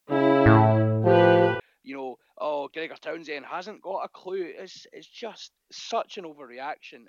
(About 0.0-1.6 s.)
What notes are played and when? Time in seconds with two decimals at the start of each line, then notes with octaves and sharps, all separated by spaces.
0.11 C#3 E4
0.46 A2
1.04 F3 G4 B4